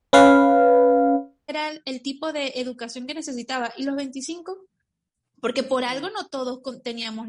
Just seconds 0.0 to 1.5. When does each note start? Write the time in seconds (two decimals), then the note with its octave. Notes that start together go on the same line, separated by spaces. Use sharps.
0.13 C#4 B4 F5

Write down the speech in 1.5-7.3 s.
era el tipo de educación que necesitaba y los 25 porque por algo no todos teníamos